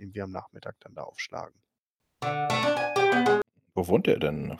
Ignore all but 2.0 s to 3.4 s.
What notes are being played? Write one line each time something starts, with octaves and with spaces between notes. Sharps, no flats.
D3
A3
D4
G#5
G4
B3
G#3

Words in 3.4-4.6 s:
Wo wohnt er denn?